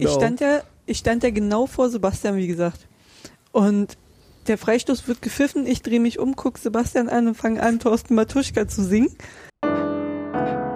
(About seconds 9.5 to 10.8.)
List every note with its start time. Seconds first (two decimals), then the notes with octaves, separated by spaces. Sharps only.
9.63 F#2 E3 G#3 D4
10.34 D2 C#3 E3 G#3 B3